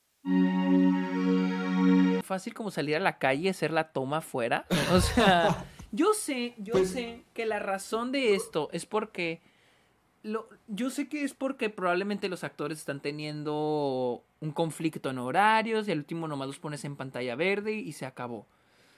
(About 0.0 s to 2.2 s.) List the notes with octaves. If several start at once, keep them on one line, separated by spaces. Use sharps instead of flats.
F#3 C#4 A#5
A#4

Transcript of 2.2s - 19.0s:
fácil como salir a la calle y hacer la toma afuera. O sea, yo sé, yo Pues- sé que la razón de esto es porque lo, yo sé que es porque probablemente los actores están teniendo un conflicto en horarios y al último nomás los pones en pantalla verde y se acabó.